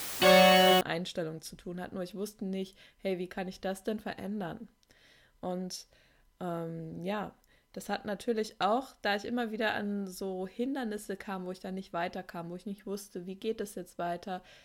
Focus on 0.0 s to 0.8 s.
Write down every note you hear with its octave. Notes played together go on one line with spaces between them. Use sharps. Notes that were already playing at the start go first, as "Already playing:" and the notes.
F#3 F#4 C#5 D5